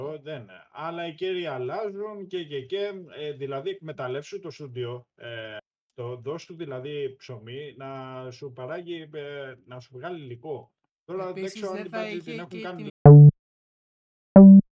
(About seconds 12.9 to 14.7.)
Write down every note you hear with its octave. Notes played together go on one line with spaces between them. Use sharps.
D3
G3